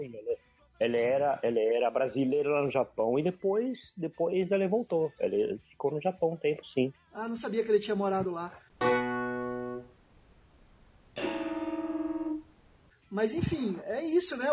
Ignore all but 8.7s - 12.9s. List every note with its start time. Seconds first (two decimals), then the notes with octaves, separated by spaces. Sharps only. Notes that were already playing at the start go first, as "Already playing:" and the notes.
8.81 B2 F#4
11.18 D#4 E4 F#4 A4 C#5 D5